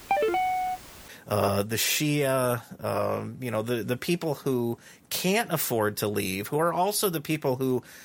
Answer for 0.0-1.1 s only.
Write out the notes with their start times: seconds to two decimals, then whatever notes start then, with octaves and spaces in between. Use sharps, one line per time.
0.11 G5
0.17 D5
0.22 A4
0.28 F4
0.34 F#5